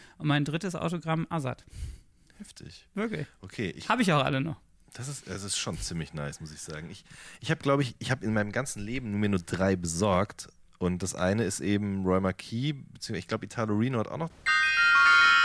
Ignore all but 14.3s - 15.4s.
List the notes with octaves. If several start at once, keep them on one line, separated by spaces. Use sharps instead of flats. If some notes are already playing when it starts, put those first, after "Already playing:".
D#6 F#6 G6 A#6 C7
D#7
F6 A#6
C#6 F6
D#6 F6 F#6 A6 C7 C#7
E6 A#6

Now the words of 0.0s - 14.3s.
Und mein drittes Autogramm, Azad. Heftig. Wirklich. Okay, ich, Habe ich auch alle noch. das, ist, das ist schon ziemlich nice, muss ich sagen. Ich, ich habe, glaube ich, ich habe in meinem ganzen Leben mir nur drei besorgt. Und das eine ist eben Roy McKee, beziehungsweise ich glaube, Italo Reno hat auch noch